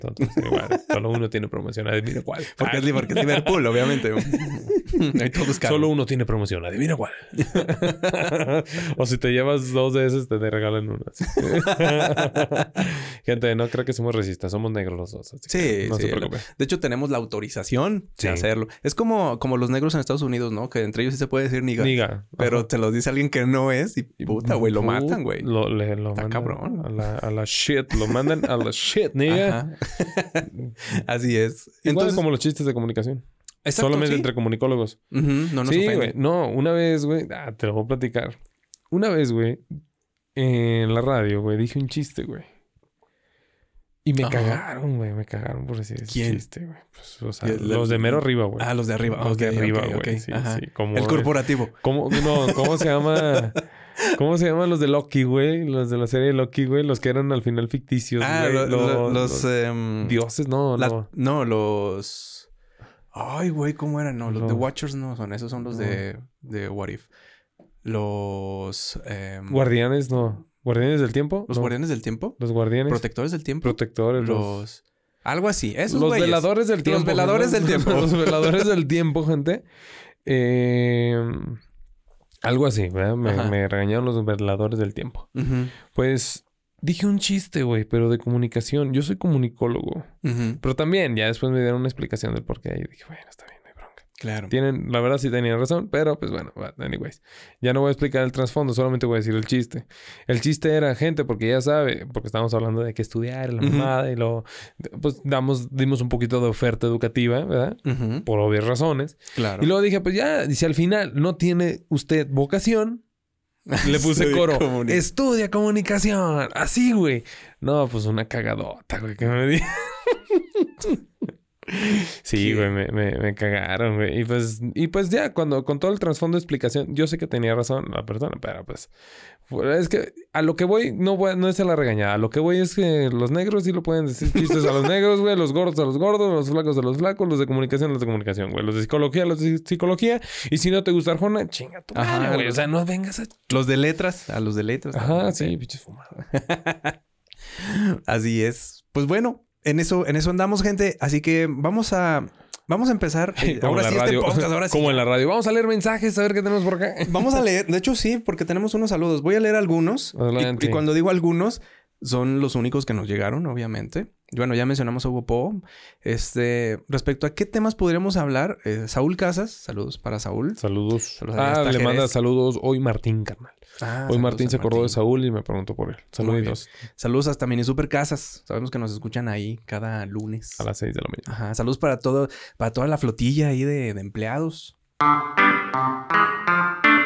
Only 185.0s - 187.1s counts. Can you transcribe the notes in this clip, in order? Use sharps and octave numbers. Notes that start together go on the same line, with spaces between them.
D3
G3 B3 D4
C3
E3 G#3
F3
A3 D4